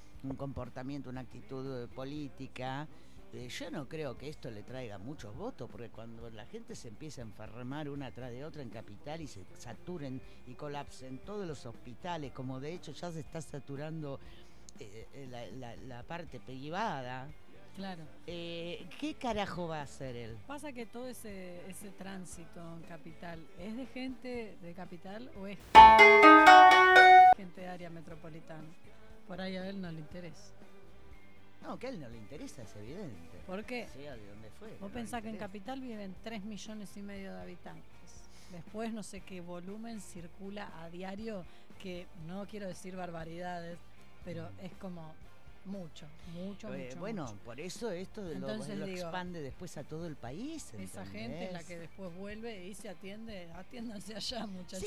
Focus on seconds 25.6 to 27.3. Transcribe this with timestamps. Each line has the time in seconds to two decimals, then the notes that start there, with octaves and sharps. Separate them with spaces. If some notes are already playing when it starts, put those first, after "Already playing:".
25.75 A3 A5
25.99 G#4
26.23 D#4
26.47 F#4
26.71 F#4
26.96 F#5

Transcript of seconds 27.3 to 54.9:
gente de área metropolitana? Por ahí a él no le interesa. No, que a él no le interesa, es evidente. ¿Por qué? Sea de fue. Vos no pensás que en capital viven 3 millones y medio de habitantes. Después no sé qué volumen circula a diario, que no quiero decir barbaridades, pero es como mucho, mucho, Eh, mucho. bueno, mucho. por eso esto de lo, Entonces lo digo, expande después a todo el país. Esa gente es la que después vuelve y se atiende, atiéndanse allá, muchachos.